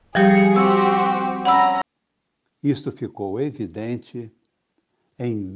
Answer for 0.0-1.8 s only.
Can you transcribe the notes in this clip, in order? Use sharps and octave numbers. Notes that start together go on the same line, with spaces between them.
F3 G3 G4 G#4 C#7
C4 F#4 G4 E6
C#4 F#5 A#5 B5 E6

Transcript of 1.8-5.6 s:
Isto ficou evidente em